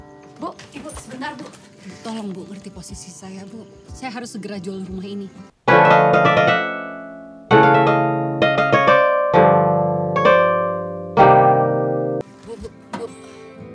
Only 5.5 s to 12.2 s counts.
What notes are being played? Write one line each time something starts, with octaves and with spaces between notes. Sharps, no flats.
D3 F3 A3 C#4 B4 C#5
E5
D#5 F5
D#5 F5
D5 E5
D#5 F5
E5 F#5
C#3 E3 A3 F#5
F5
E5
D#5 F5
D#5 F5
D#5 F5
C#5 D#5
C5 D5
G2 D3 F3
C#5
C5 D5
C3 D#3 G3 A#3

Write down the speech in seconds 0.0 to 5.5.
Bu, ibu sebentar bu. Tolong bu, ngerti posisi saya bu. Saya harus segera jual rumah ini.